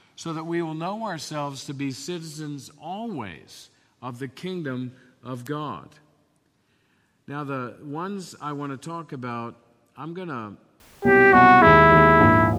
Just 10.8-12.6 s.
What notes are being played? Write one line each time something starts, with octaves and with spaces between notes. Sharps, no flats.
C2 B2 F#3 G4
C2 B2 F#3 F#4
D#2 D#3 G#3 E4
D#2 D#3 G#3
A#1 G#2 F3 A#3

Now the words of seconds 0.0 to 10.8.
so that we will know ourselves to be citizens always of the kingdom of God. Now, the ones I want to talk about, I'm going to